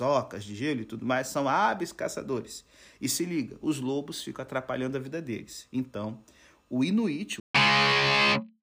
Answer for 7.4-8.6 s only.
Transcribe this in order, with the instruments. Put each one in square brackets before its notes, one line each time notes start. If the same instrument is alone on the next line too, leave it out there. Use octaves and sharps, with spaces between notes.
[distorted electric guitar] C#3 G#3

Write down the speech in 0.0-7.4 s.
ocas de gelo e tudo mais, são hábeis caçadores. E se liga, os lobos ficam atrapalhando a vida deles. Então, o inuit,